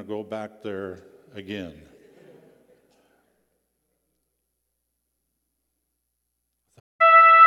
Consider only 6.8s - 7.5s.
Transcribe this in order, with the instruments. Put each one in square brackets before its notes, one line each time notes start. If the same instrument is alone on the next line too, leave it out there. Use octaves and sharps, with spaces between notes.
[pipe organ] E5